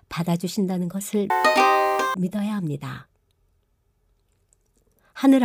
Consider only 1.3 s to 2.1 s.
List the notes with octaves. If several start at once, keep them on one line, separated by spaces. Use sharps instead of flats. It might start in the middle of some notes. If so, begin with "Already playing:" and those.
Already playing: F#4 A4 C5
D#5
D#4 G4 C5
C5